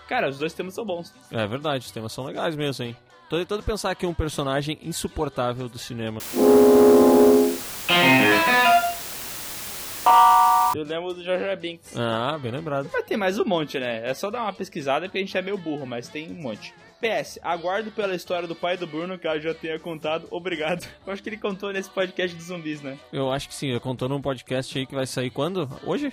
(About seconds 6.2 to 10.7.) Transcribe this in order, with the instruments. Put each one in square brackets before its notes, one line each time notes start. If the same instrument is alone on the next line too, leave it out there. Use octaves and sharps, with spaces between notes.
[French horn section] G#3 B3 C4 D4 F4 G#4
[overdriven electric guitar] F3
C3
G#2
E4
B3
F5
[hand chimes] F#5 A#5 B5 D6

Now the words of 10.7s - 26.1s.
Eu lembro do Jar Jar Binks. Ah, bem lembrado. Mas tem mais um monte, né? É só dar uma pesquisada porque a gente é meio burro, mas tem um monte. PS, aguardo pela história do pai do Bruno, que eu já tenha contado. Obrigado. Eu acho que ele contou nesse podcast dos zumbis, né? Eu acho que sim, eu contou num podcast aí que vai sair quando? Hoje?